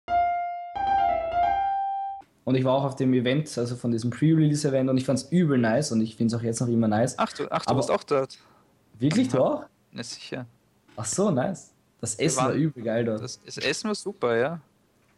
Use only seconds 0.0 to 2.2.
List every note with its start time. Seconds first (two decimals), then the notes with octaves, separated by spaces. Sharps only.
0.08 F5
0.76 G5
0.87 G5
0.98 F5
1.09 E5
1.21 E5
1.32 F5
1.43 G5